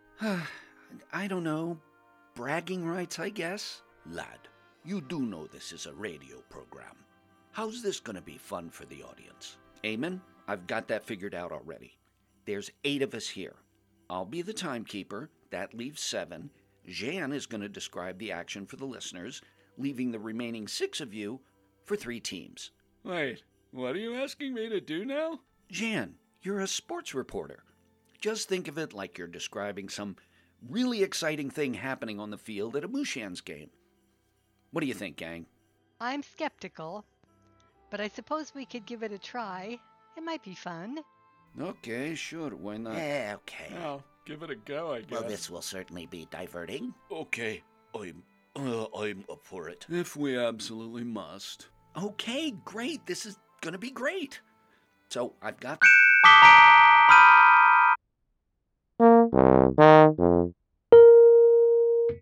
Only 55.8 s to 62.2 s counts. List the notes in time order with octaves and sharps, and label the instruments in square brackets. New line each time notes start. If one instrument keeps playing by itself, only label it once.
[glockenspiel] F#6 G6 C#7 D7 E7
A5 D6 D#6 B6 G7
A#5 B6 D7
B5 D#6 F6 G6 D#7
[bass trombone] A#3
C2
D#3
F2
[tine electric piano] A#4